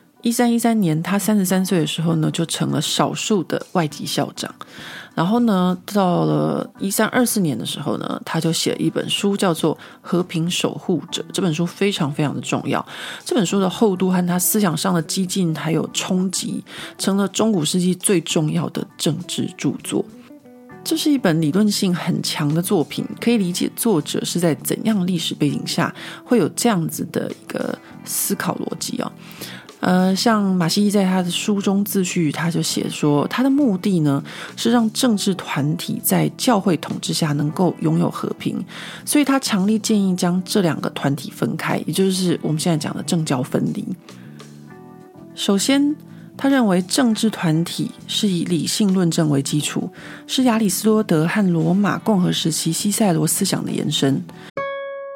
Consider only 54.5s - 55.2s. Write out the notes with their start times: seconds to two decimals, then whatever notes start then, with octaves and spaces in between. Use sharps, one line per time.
54.57 C#5